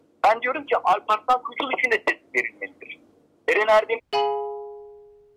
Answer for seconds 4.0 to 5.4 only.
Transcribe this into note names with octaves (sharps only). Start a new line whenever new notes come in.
G#4 F5 G#5 B5 F#7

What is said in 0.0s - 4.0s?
Ben diyorum ki Alparslan Kuşul için de ses verilmelidir. Eren Erdem